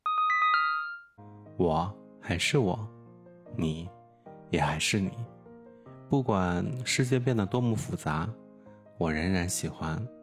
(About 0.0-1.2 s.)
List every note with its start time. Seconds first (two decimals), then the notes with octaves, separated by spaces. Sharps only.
0.06 D#6
0.18 D#6
0.30 B6
0.42 D#6
0.54 F6